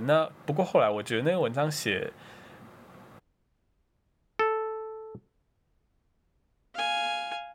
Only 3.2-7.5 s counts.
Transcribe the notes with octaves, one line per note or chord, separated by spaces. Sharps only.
A4
F5 G#5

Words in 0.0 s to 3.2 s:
那不过后来我觉得那个文章写